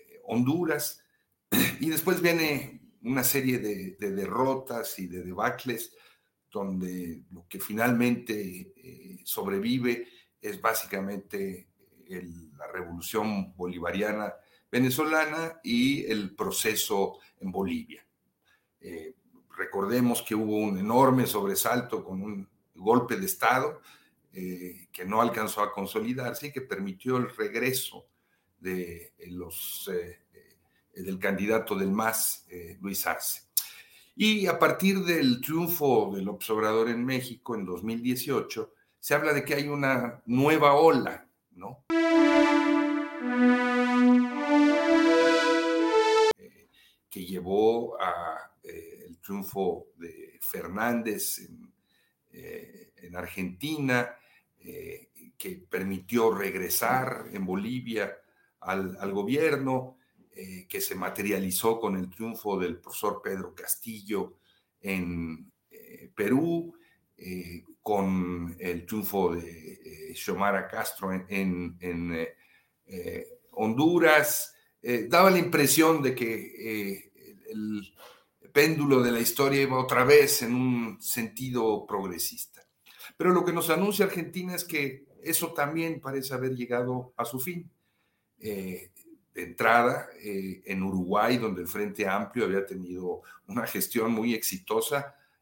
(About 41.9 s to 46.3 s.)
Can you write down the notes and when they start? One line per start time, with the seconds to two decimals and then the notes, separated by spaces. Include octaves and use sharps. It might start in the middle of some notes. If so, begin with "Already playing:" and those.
Already playing: E4
42.09 D4
43.19 B3
44.30 D4
44.68 E4
45.04 B4
45.77 A4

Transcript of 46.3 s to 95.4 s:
Eh, que llevó a eh, el triunfo de Fernández en, eh, Argentina, que permitió regresar en Bolivia al, gobierno, que se materializó con el triunfo del profesor Pedro Castillo en Perú, con el triunfo de Xiomara Castro en, en Honduras, eh, daba la impresión de que eh, el péndulo de la historia iba otra vez en un sentido progresista. Pero lo que nos anuncia Argentina es que eso también parece haber llegado a su fin. Eh, de entrada, en Uruguay, donde el Frente Amplio había tenido una gestión muy exitosa,